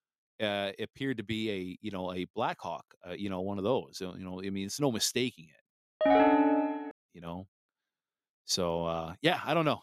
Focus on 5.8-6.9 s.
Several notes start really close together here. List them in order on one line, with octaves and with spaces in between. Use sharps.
D#5 C#4 F#5 A4 D4